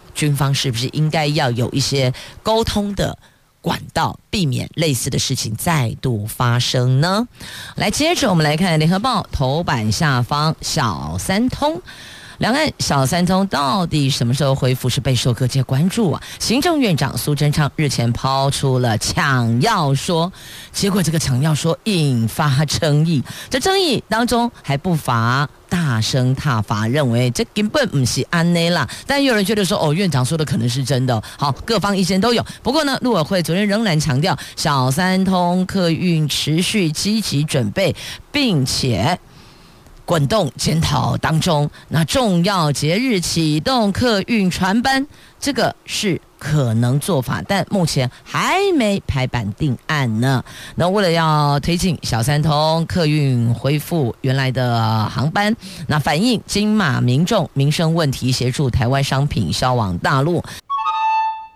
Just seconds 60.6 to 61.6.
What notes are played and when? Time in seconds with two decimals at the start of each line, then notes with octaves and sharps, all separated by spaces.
60.69 C#6
60.77 A5
60.85 D#6
60.92 A5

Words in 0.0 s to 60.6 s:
军方是不是应该要有一些沟通的管道，避免类似的事情再度发生呢？来，接着我们来看《联合报》头版下方小三通。两岸小三通到底什么时候恢复，是备受各界关注啊！行政院长苏贞昌日前抛出了抢药说，结果这个抢药说引发争议，这争议当中还不乏大声挞伐，认为这根本不是安内啦。但有人觉得说，哦，院长说的可能是真的。好，各方意见都有。不过呢，陆委会昨天仍然强调，小三通客运持续积极准备，并且。滚动检讨当中，那重要节日启动客运船班，这个是可能做法，但目前还没排版定案呢。那为了要推进小三通客运恢复原来的航班，那反映金马民众民生问题，协助台湾商品销往大陆。